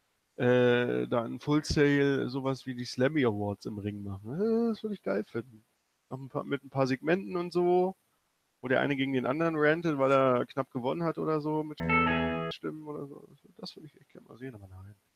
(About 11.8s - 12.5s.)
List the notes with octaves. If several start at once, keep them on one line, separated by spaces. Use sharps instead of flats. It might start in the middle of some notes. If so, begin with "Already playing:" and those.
Already playing: E2
A4
E3 G#4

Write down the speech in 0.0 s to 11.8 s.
Äh, da ein Full Sale, sowas wie die Slammy Awards im Ring machen. Äh, Das würde ich geil finden. Noch ein paar, mit ein paar Segmenten und so. Wo der eine gegen den anderen rantet, weil er knapp gewonnen hat oder so mit